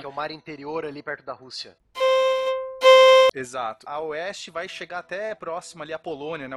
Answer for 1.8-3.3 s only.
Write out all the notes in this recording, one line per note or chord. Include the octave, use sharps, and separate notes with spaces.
C5
C5